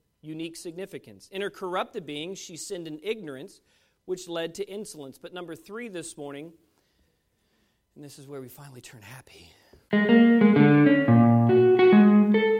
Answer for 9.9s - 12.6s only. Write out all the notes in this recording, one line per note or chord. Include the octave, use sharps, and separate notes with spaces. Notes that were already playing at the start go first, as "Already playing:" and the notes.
G#3
A#3
G#3
D3
C#4
A#2
F#4
F#4
G#3
A4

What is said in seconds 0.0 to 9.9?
unique significance. In her corrupted being, she sinned in ignorance which led to insolence. But number three this morning, and this is where we finally turn happy